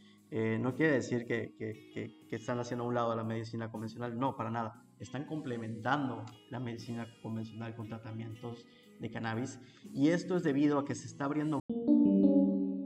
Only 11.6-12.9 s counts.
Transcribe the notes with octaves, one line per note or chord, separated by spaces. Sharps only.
A#3
D4
G3
C#4